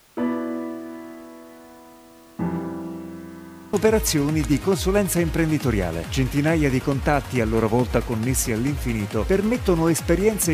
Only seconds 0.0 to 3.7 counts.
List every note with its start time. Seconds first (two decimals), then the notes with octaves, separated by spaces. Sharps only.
0.17 B2 B3 E4 B4 D5
2.39 F2 E3 G3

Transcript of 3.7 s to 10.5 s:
operazioni di consulenza imprenditoriale. Centinaia di contatti a loro volta connessi all'infinito permettono esperienze